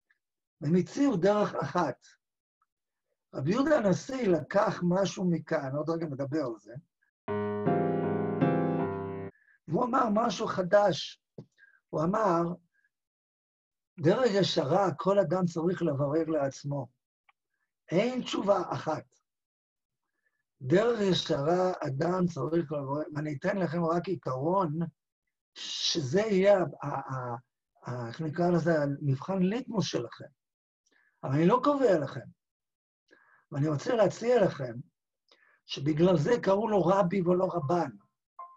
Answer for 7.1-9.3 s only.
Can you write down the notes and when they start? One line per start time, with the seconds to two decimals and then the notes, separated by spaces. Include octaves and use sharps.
7.28 G#2
7.66 E3 G3 C4 F4
8.03 G#2
8.41 E3 G3 C4 F4
8.79 G2